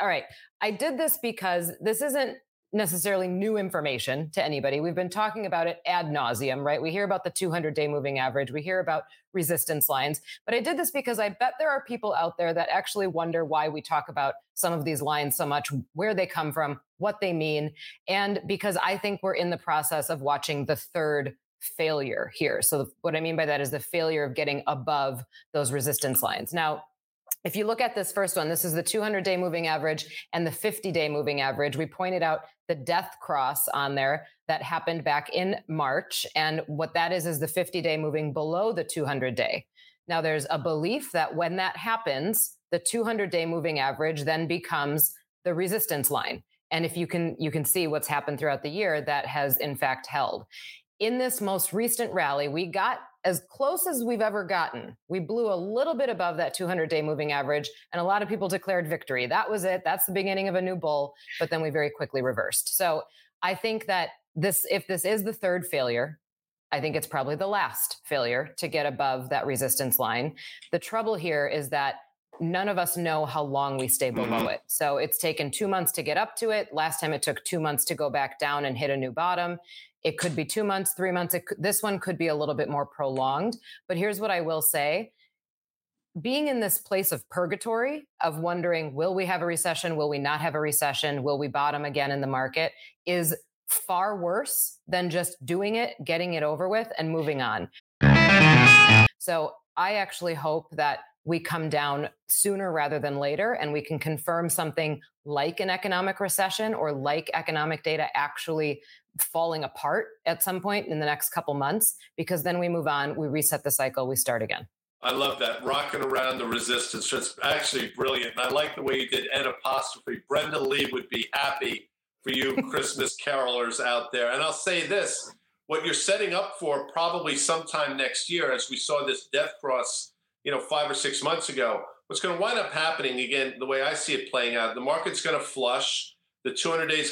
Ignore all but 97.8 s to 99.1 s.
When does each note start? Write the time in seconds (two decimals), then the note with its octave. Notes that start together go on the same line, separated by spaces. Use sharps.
98.03 C#2
98.16 E4
98.29 G3
98.40 D#3
98.53 B2
98.66 G#4
98.89 A2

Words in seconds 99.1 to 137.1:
So I actually hope that we come down sooner rather than later and we can confirm something like an economic recession or like economic data actually falling apart at some point in the next couple months because then we move on, we reset the cycle, we start again. I love that rocking around the resistance. It's actually brilliant. And I like the way you did N apostrophe. Brenda Lee would be happy for you Christmas carolers out there. And I'll say this what you're setting up for probably sometime next year, as we saw this death cross, you know, five or six months ago, what's going to wind up happening again, the way I see it playing out, the market's going to flush the 200 day is